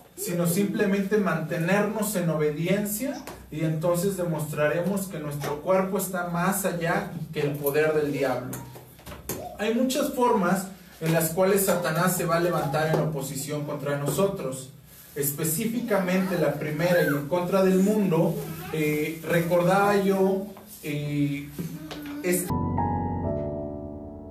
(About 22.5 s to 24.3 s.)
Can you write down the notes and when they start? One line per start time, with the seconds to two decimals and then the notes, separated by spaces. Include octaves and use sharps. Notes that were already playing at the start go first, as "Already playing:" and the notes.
Already playing: F#1 E2 B2 A5 B5
22.77 G#5 A#5
23.23 D2 D3 D5 E5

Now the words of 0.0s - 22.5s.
sino simplemente mantenernos en obediencia y entonces demostraremos que nuestro cuerpo está más allá que el poder del diablo. Hay muchas formas en las cuales Satanás se va a levantar en oposición contra nosotros. Específicamente la primera y en contra del mundo, eh, recordaba yo, eh, es